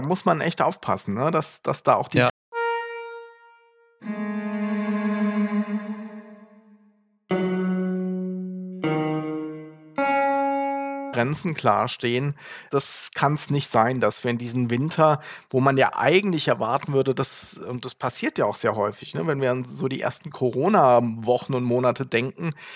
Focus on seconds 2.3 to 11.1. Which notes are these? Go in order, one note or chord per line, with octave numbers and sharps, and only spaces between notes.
A#4
G#3 A3
F#3
D#3
C#4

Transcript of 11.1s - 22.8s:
Grenzen klar stehen. Das kann es nicht sein, dass wir in diesen Winter, wo man ja eigentlich erwarten würde, dass, und das passiert ja auch sehr häufig, ne, wenn wir an so die ersten Corona-Wochen und Monate denken,